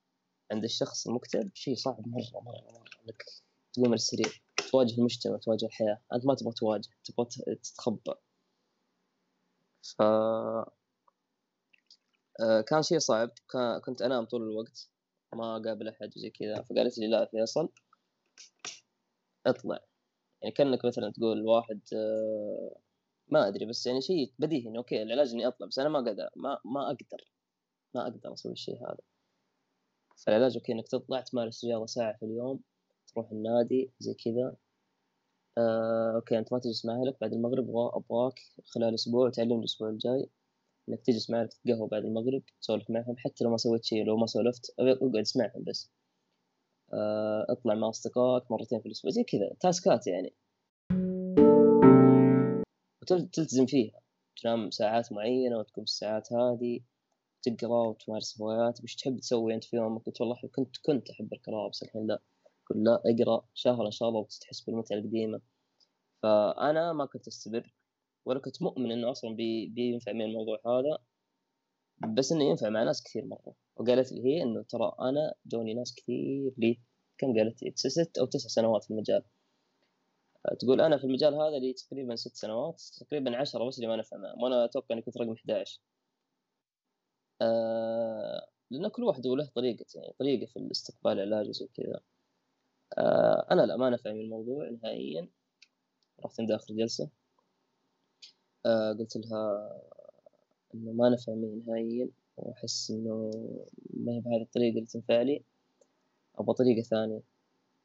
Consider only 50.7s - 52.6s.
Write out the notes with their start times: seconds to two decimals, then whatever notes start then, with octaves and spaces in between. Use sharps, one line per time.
50.90 F#3
51.37 A#3 D4 A4
51.82 C3 F#3